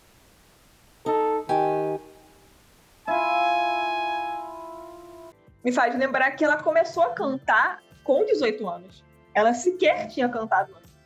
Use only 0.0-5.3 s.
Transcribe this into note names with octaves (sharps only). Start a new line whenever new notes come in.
D#4 A4
D#3 G4 G#5
E4 F4 G#5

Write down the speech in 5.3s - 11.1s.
me faz lembrar que ela começou a cantar com 18 anos. Ela sequer tinha cantado antes.